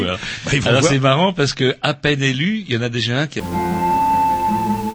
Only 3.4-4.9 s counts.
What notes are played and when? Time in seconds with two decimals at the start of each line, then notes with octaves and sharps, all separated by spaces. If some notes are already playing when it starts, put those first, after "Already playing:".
Already playing: F2
3.52 F3 F#5
3.71 F2 A5
3.90 C#3
4.09 F2
4.29 F3
4.47 A2
4.66 A3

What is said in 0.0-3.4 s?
Bah, Alors c'est marrant parce que à peine élu, il y en a déjà un qui